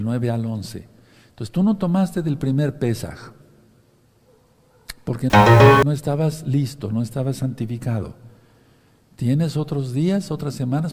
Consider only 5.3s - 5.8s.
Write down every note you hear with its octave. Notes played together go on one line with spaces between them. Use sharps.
G#2
A#2
C#3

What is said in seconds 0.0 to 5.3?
9 al 11. Entonces tú no tomaste del primer Pesaj porque